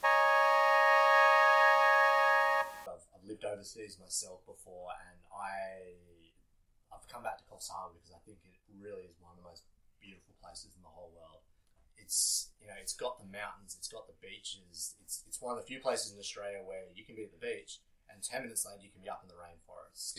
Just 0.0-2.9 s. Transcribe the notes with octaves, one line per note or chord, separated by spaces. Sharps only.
C#5 D#5 G#5 A#5